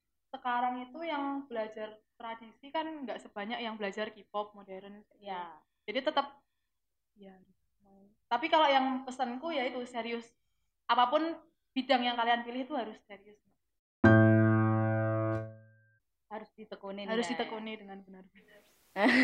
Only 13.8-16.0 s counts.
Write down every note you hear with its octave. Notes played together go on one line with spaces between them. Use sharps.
A2 G6